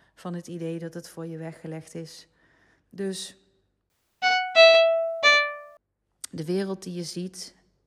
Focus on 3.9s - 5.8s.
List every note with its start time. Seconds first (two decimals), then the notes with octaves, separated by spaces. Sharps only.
4.22 F#5
4.56 E5
5.23 D5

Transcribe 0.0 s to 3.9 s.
van het idee dat het voor je weggelegd is. Dus